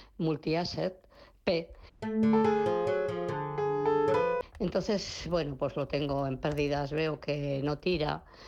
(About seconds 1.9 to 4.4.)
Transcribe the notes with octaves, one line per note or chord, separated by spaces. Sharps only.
A3
D3
A4
D3 G#4
F3
F#3
F3
D3
G#4
A4
F#3
F3 B4